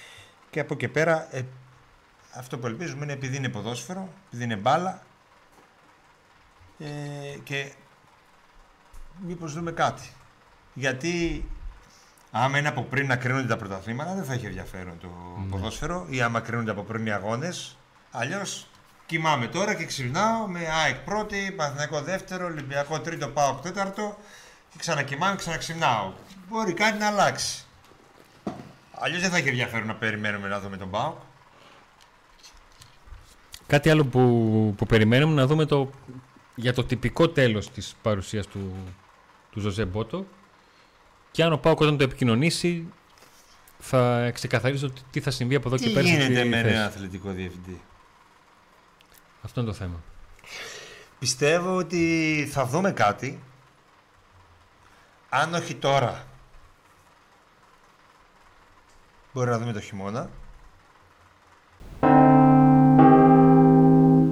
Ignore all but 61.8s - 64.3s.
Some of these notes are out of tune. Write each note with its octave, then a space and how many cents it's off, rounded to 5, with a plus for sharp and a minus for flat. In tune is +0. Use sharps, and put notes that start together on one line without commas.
D3 +15 C4 +0 D#4 +40
D#3 +40 C4 +0 G4 +35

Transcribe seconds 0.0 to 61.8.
Και από εκεί πέρα, ε, αυτό που ελπίζουμε είναι επειδή είναι ποδόσφαιρο, επειδή είναι μπάλα ε, και μήπως δούμε κάτι. Γιατί άμα είναι από πριν να κρίνονται τα πρωταθλήματα δεν θα έχει ενδιαφέρον το mm. ποδόσφαιρο ή άμα κρίνονται από πριν οι αγώνες. Αλλιώς κοιμάμαι τώρα και ξυπνάω με ΑΕΚ πρώτη, Παναθηναϊκό δεύτερο, Ολυμπιακό τρίτο, ΠΑΟΚ τέταρτο και ξανακοιμάμαι, ξαναξυπνάω. Μπορεί κάτι να αλλάξει. Αλλιώς δεν θα έχει ενδιαφέρον να περιμένουμε να δούμε τον ΠΑΟΚ. Κάτι άλλο που, που περιμένουμε να δούμε το, για το τυπικό τέλος της παρουσίας του, του Ζωζέ Μπότο και αν ο Πάοκ όταν το επικοινωνήσει θα ξεκαθαρίσει τι θα συμβεί από εδώ και πέρα. Τι γίνεται με ένα αθλητικό διευθυντή; Αυτό είναι το θέμα. Πιστεύω ότι θα δούμε κάτι. Αν όχι τώρα, μπορεί να δούμε το χειμώνα.